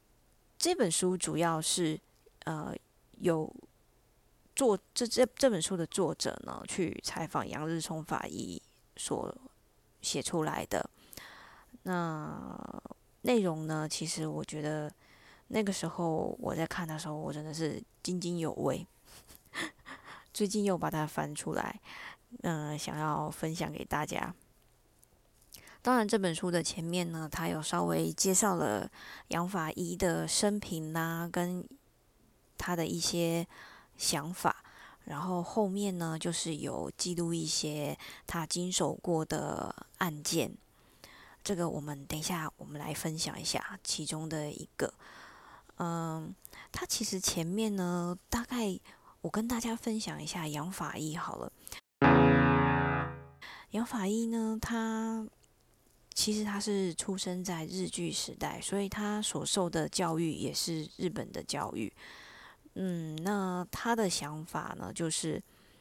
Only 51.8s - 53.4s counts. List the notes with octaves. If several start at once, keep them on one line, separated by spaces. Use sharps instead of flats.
E2 C#3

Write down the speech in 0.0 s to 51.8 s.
这本书主要是呃有作这这这本书的作者呢去采访杨日聪法医所写出来的。那内容呢，其实我觉得那个时候我在看的时候，我真的是津津有味。最近又把它翻出来，嗯，想要分享给大家。当然，这本书的前面呢，他有稍微介绍了杨法医的生平啦，跟他的一些想法。然后后面呢，就是有记录一些他经手过的案件。这个我们等一下，我们来分享一下其中的一个。嗯，他其实前面呢，大概我跟大家分享一下杨法医好了。